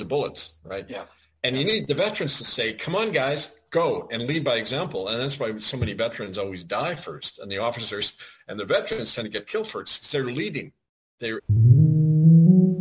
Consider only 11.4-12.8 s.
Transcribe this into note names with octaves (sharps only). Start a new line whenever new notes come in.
G#2
A2
B2
C#3
D#3
E3
F#3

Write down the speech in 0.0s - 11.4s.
the bullets, right? Yeah. And you need the veterans to say, "Come on, guys, go and lead by example." And that's why so many veterans always die first, and the officers and the veterans tend to get killed first because they're leading. They